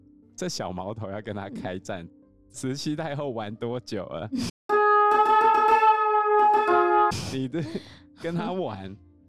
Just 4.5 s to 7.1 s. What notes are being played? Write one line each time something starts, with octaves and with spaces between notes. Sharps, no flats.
G#4
G#4
G#4
A4
G#4
G#4
G#4
G#4
F4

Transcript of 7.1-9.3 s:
你这跟他玩。